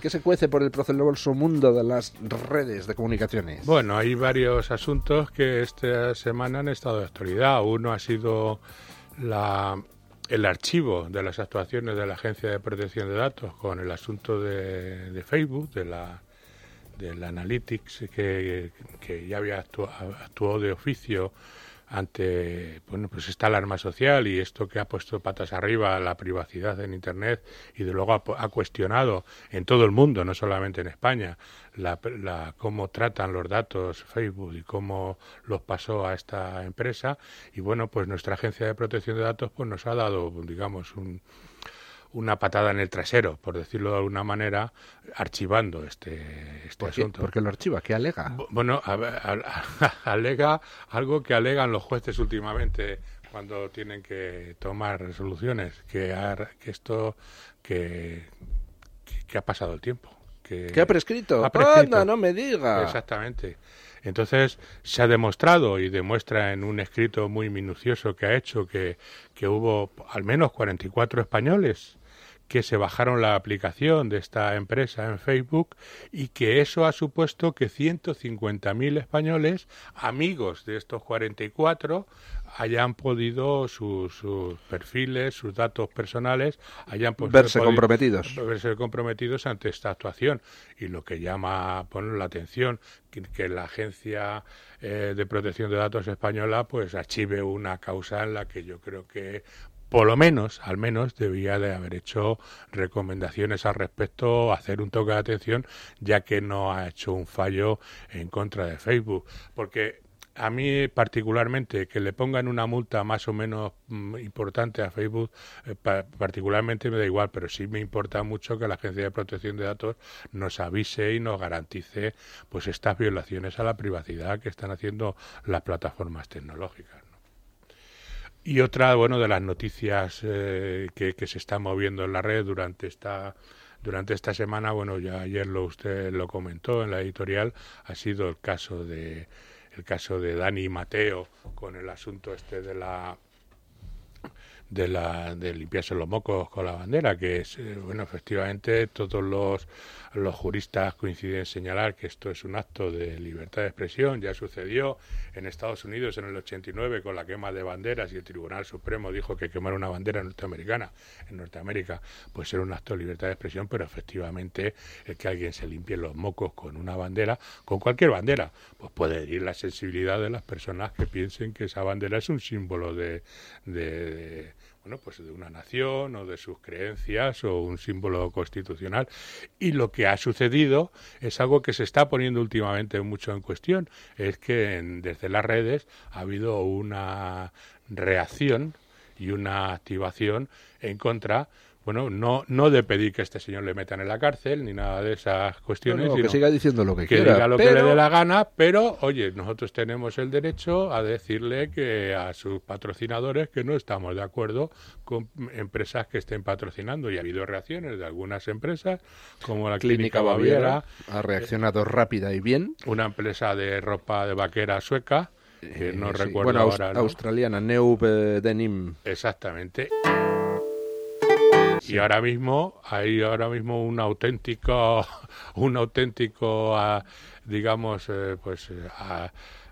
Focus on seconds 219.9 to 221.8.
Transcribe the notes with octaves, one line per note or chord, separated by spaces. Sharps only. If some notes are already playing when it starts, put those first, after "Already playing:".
Already playing: A4
G2 E3
A4
G4
A4
G2 E3 G4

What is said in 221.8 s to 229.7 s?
Sí. Y ahora mismo hay ahora mismo un auténtico, un auténtico, ah, digamos, eh, pues eh, a-